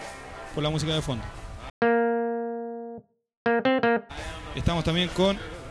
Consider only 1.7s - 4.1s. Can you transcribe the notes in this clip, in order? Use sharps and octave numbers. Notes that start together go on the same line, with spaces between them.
A#3
A#3
C4
A#3